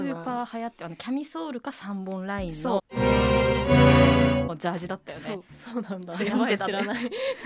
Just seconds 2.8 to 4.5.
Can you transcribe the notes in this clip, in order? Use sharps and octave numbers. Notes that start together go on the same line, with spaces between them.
C#2 B2 G3 A#4 C5
E2 C#3 E3 G3 B3 B4 C#5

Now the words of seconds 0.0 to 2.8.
ーパー流行ってあのキャミソールか3本ラインそう。